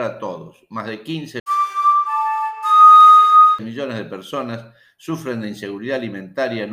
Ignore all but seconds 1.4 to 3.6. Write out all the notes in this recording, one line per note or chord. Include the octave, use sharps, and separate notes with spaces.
D6
A5
D#6